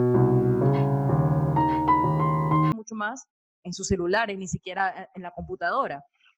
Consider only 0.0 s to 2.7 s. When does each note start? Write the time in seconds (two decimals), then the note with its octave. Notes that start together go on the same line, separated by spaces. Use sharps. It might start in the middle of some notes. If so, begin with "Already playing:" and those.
Already playing: B2
0.14 C2
0.61 C#3
1.09 D#2
1.56 D#3 A#5
1.88 B5
2.04 D#2
2.20 C6
2.51 D#3 C6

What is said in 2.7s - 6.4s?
mucho más en sus celulares, ni siquiera eh, en la computadora.